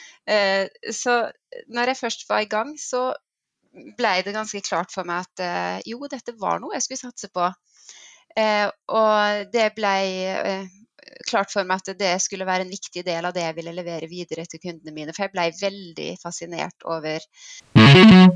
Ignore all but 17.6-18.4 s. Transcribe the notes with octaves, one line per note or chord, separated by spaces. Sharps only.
A2
C#3
F#3
A3
F#3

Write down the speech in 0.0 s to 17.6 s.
Eh, så når jeg først var i gang, så ble det ganske klart for meg at eh, jo, dette var noe jeg skulle satse på. Eh, og det ble klart for meg at det skulle være en viktig del av det jeg ville levere videre til kundene mine. For jeg ble veldig fascinert over